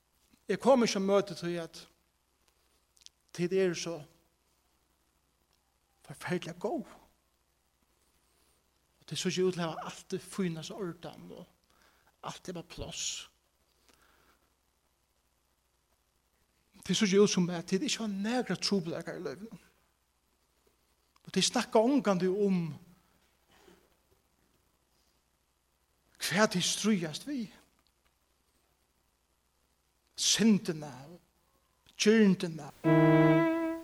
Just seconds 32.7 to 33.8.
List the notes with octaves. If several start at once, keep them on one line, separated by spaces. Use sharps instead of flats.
D#3 E4